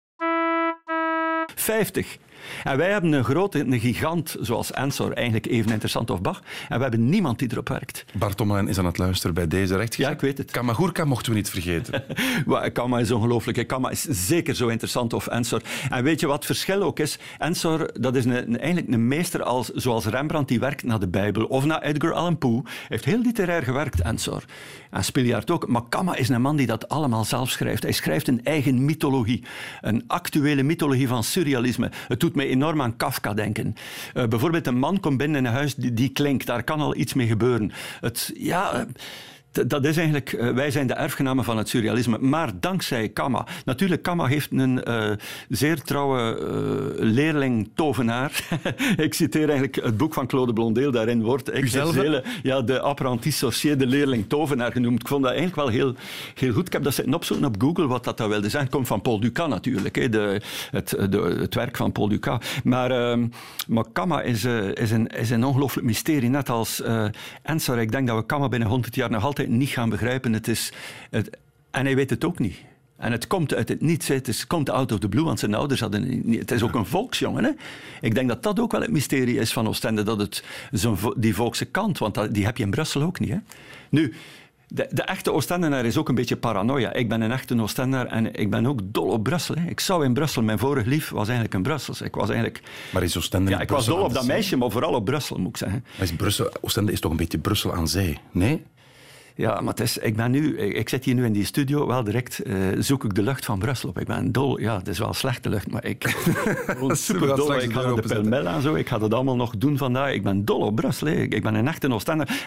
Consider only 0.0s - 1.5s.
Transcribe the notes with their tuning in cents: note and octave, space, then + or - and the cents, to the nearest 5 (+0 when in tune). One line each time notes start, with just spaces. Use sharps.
E4 +5
E4 -30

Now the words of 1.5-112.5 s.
50. En wij hebben een grote, een gigant zoals Ensor, eigenlijk even interessant als Bach. En we hebben niemand die erop werkt. Bart is aan het luisteren bij deze recht. Ja, ik weet het. Kamagurka mochten we niet vergeten. Kama is ongelooflijk. Kama is zeker zo interessant of Ensor. En weet je wat het verschil ook is? Ensor, dat is een, een- eigenlijk een meester als, zoals Rembrandt, die werkt naar de Bijbel. Of naar Edgar Allan Poe. Hij heeft heel literair gewerkt, Ensor. En Spiljaard ook. Maar Kama is een man die dat allemaal zelf schrijft. Hij schrijft een eigen mythologie. Een actuele mythologie van surrealisme. Het doet mij enorm aan Kafka denken. Eh, bijvoorbeeld een man komt binnen in een huis die, die klinkt. Daar kan al iets mee gebeuren. Het, ja... eh, Dat is eigenlijk, eh, wij zijn de erfgenamen van het surrealisme, maar dankzij Kama. Natuurlijk, Kama heeft een eh, zeer trouwe eh, leerling tovenaar. ik citeer eigenlijk het boek van Claude Blondeel, daarin wordt? Exercele, ja, de apprenti sorcier, de leerling tovenaar genoemd. Ik vond dat eigenlijk wel heel, heel goed. Ik heb dat zitten opzoeken op Google, wat dat, dat wilde zijn. Het komt van Paul Dukas natuurlijk, hè, de, het, de, het werk van Paul Dukas. Maar, ehm, maar Kama is, is, een, is een ongelooflijk mysterie, net als Ensor. Ik denk dat we Kama binnen 100 jaar nog altijd niet gaan begrijpen. Het is, het, en hij weet het ook niet. En het komt uit het niets. Het is, komt out of the blue, want zijn ouders hadden... Het is ook een volksjongen. Hè? Ik denk dat dat ook wel het mysterie is van Oostende, dat het die volkse kant, want dat, die heb je in Brussel ook niet. Hè? Nu, de, de echte Oostendenaar is ook een beetje paranoia. Ik ben een echte Oostendenaar en ik ben ook dol op Brussel. Hè. Ik zou in Brussel, mijn vorig lief was eigenlijk een Brussels. Ik was eigenlijk... Maar is Oostende Ja, ik was Brussel dol op dat meisje, maar vooral op Brussel, moet ik zeggen. Maar is Brussel, Oostende is toch een beetje Brussel aan zee? Nee? Ja, maar het is, ik, ben nu, ik, zit hier nu in die studio, wel direct eh, zoek ik de lucht van Brussel op. Ik ben dol, ja, het is wel slechte lucht, maar ik super dol. Ik ga de openzetten. Pelmel en zo, ik ga dat allemaal nog doen vandaag. Ik ben dol op Brussel, ik, ben een echte Oostender.